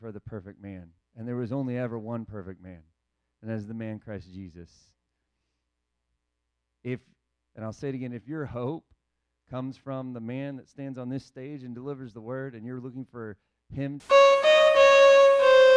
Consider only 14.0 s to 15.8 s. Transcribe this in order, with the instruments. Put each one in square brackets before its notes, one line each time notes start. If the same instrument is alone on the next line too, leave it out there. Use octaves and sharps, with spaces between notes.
[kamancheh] C#5
D#5
C#5
C5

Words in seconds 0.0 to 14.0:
for the perfect man. And there was only ever one perfect man, and that is the man Christ Jesus. If, and I'll say it again, if your hope comes from the man that stands on this stage and delivers the word, and you're looking for him